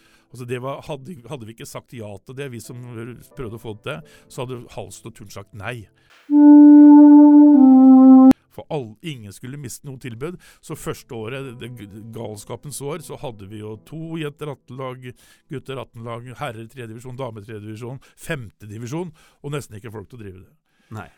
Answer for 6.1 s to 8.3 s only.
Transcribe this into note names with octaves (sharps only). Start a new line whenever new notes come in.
D4
C4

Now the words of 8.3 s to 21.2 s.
For all, ingen skulle miste noe tilbud. Så første året, det, galskapens år, så hadde vi jo to jenter 18-lag, gutter 18-lag, herrer 3. divisjon, dame 3. divisjon, 5. divisjon, og nesten ikke folk til å drive det. Nei.